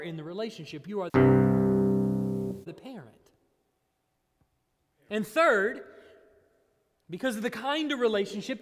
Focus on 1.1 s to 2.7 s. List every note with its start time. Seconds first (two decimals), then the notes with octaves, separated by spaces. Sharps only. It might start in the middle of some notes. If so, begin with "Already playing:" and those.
1.14 C2 G2 C3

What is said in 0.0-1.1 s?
in the relationship, you are